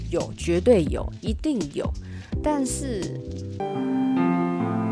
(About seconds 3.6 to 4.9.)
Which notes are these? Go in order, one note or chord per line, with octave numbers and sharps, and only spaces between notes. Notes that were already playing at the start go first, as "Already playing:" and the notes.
Already playing: D3 G3 G5
C3
F3
A2